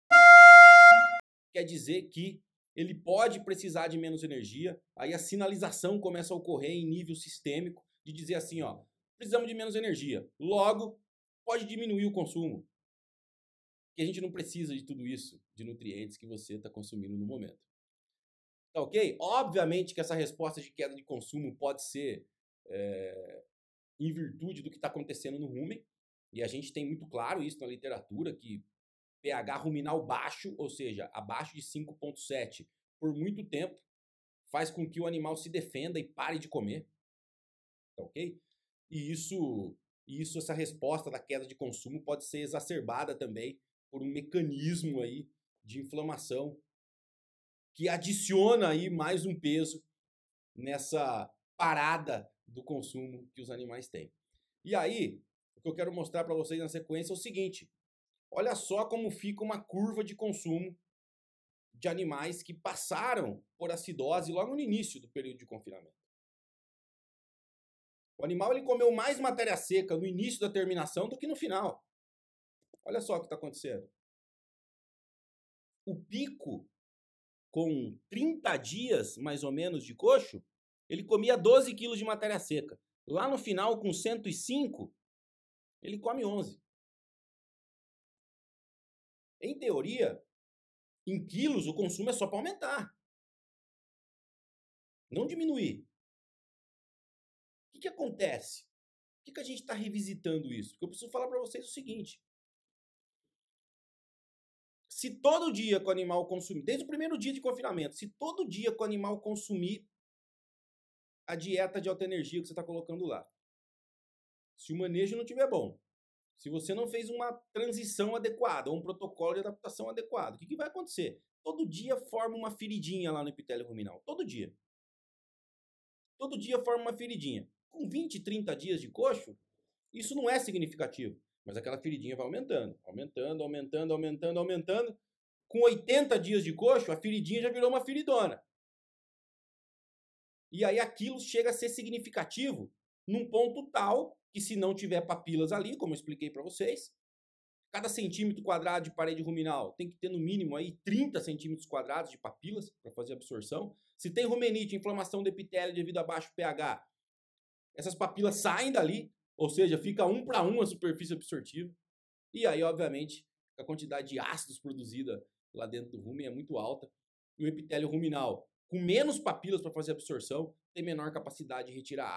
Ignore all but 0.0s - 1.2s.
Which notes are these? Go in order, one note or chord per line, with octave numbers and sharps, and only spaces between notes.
F5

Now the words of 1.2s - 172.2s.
quer dizer que ele pode precisar de menos energia, aí a sinalização começa a ocorrer em nível sistêmico de dizer assim, ó, precisamos de menos energia. Logo, pode diminuir o consumo. Que a gente não precisa de tudo isso, de nutrientes que você está consumindo no momento. Tá ok? Obviamente que essa resposta de queda de consumo pode ser é, em virtude do que está acontecendo no rumen, e a gente tem muito claro isso na literatura, que pH ruminal baixo, ou seja, abaixo de 5,7 por muito tempo, faz com que o animal se defenda e pare de comer. Tá ok? E isso, isso, essa resposta da queda de consumo pode ser exacerbada também por um mecanismo aí de inflamação que adiciona aí mais um peso nessa parada do consumo que os animais têm. E aí, o que eu quero mostrar para vocês na sequência é o seguinte: olha só como fica uma curva de consumo de animais que passaram por acidose logo no início do período de confinamento. O animal ele comeu mais matéria seca no início da terminação do que no final. Olha só o que está acontecendo. O pico com 30 dias, mais ou menos, de coxo, ele comia 12 quilos de matéria seca. Lá no final, com 105, ele come 11. Em teoria, em quilos, o consumo é só para aumentar. Não diminuir. O que, que acontece? Por que, que a gente está revisitando isso? Porque eu preciso falar para vocês o seguinte. Se todo dia que o animal consumir, desde o primeiro dia de confinamento, se todo dia que o animal consumir a dieta de alta energia que você está colocando lá, se o manejo não tiver bom, se você não fez uma transição adequada, um protocolo de adaptação adequado, o que, que vai acontecer? Todo dia forma uma feridinha lá no epitélio ruminal. Todo dia. Todo dia forma uma feridinha. Com 20, 30 dias de coxo, isso não é significativo. Mas aquela feridinha vai aumentando, aumentando, aumentando, aumentando, aumentando. Com 80 dias de coxo, a feridinha já virou uma feridona. E aí aquilo chega a ser significativo num ponto tal que se não tiver papilas ali, como eu expliquei para vocês, cada centímetro quadrado de parede ruminal tem que ter no mínimo aí 30 centímetros quadrados de papilas para fazer absorção. Se tem rumenite, inflamação do epitélio devido a baixo pH, essas papilas saem dali, ou seja, fica um para um a superfície absortiva. E aí, obviamente, a quantidade de ácidos produzida lá dentro do rumen é muito alta. E o epitélio ruminal, com menos papilas para fazer absorção, tem menor capacidade de retirar